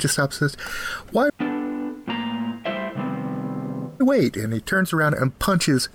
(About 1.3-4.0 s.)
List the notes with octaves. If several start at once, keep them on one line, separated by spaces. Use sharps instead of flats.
B3 D4 A4
A2 A#3 A#5
G3 A3 E4 C5 E5
C3 D#3 G3 B3 C4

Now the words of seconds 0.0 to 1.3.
just stops and says, "Why